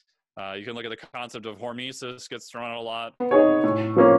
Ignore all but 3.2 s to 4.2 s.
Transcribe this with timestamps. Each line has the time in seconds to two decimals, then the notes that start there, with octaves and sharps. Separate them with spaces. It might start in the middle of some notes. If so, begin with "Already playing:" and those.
Already playing: B3
3.31 D#4 G#4 C#5
3.63 A2
3.96 F3 A#3 C#4